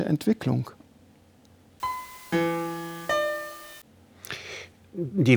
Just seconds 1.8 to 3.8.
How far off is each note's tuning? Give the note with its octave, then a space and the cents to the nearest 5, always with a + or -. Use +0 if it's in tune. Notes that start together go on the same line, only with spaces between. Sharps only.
B5 +40
E3 +30
D5 +30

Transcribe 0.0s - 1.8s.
Entwicklung.